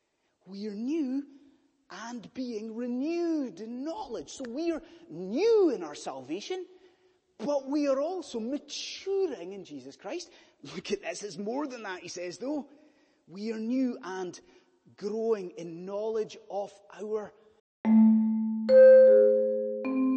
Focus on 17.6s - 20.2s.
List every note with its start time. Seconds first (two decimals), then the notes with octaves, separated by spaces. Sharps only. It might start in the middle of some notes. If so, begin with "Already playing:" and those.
17.85 A3
18.69 C5
19.07 G#4
19.85 C4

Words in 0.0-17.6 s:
We are new and being renewed in knowledge. So we are new in our salvation, but we are also maturing in Jesus Christ. Look at this, it's more than that, he says though. We are new and growing in knowledge of our